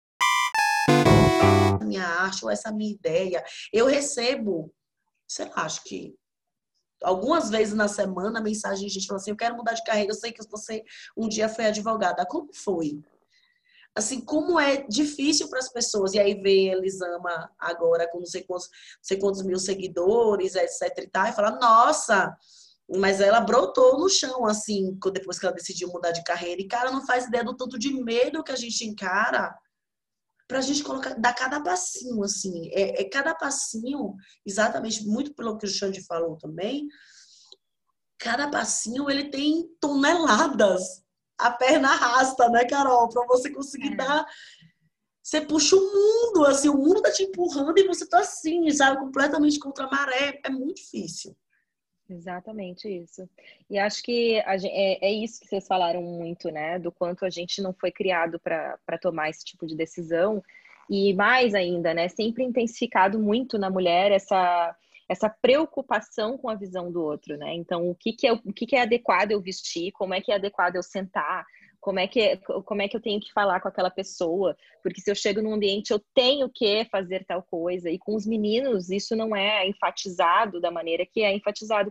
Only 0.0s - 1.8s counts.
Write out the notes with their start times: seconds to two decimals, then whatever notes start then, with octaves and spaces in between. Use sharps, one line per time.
0.21 B5 C6 D6
0.54 G#5 A5
0.88 D3 B3 F4
1.05 A1 D2 G#2 E4 F#4
1.40 G2 G4 E5